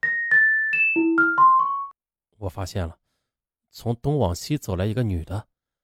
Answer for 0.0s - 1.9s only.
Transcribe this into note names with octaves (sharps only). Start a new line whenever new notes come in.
A#6
A6
E7
E4
F6
C6
C#6